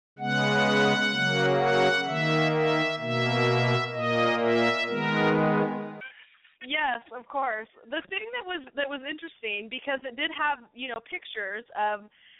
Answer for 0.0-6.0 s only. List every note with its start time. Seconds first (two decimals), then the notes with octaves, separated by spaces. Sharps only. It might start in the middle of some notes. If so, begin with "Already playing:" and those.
0.19 C#3 G#3 B3 F#5
1.12 C#3 F#3 A#3
1.59 F#5
2.06 D#3 A#3 E5
2.53 E5
2.99 B2 A#3 E5
3.93 A#2 A#3 D#5
4.41 E5
4.87 D#3 G#3 B3 A#4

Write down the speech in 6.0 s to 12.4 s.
yes, of course. The thing that was that was interesting because it did have you know pictures of